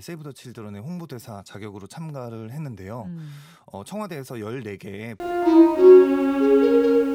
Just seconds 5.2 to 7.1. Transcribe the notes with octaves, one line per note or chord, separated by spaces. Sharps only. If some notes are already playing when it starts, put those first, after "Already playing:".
Already playing: F4
D#4 E4
C#4 F#4
G#4
A#4
A#4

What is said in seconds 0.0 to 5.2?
세이브 더 칠드런의 홍보대사 자격으로 참가를 했는데요. 음. 어, 청와대에서 14개의